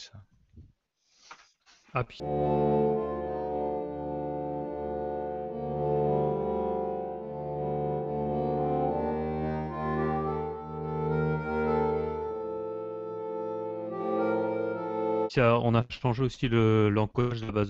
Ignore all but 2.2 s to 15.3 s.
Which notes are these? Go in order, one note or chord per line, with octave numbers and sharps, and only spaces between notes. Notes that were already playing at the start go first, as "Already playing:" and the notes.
Already playing: D2 D3 F3
A3
A3
D2 D3 F3 F4
D#4
D4
D2 D3 F3
D2 D3 F3
D2 D3 F3 A#3
A3
G3
D2 D3 F3
D2 D3 F3 A3
G3
G3
D2 D3 F3 A3
A#3
C4
D#2 D#3 D4
D#4
D#2 D#3 F4
G4
A4
D#2 D#3 A4
A4
A#4
D#2 D#3 A#4
A4
A4
A2 F3
A2 F3
A2 F3 G4
A#4
A#4
A2 F3 A4